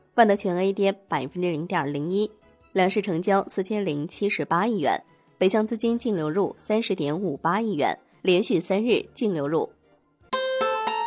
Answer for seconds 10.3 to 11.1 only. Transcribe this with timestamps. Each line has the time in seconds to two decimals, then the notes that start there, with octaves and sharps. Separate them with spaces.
10.33 C5
10.61 A4
10.87 A#5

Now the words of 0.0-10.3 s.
万德全 A 跌百分之零点零一。两市成交四千零七十八亿元，北向资金净流入三十点五八亿元，连续三日净流入。